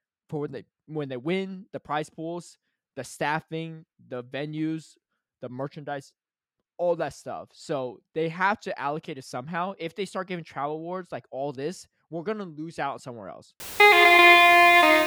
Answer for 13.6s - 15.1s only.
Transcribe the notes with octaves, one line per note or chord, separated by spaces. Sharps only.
G#4
F4
F4
F4
D#4